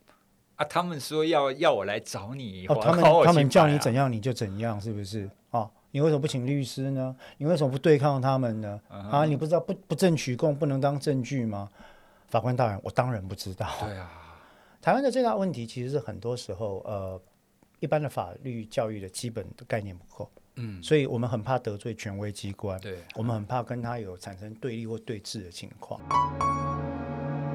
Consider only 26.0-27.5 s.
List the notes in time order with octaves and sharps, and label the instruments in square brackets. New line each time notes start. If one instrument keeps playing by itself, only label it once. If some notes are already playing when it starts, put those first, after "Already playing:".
Already playing: [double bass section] E2 D3 A#3 C#4
[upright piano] C#6
B5
C#6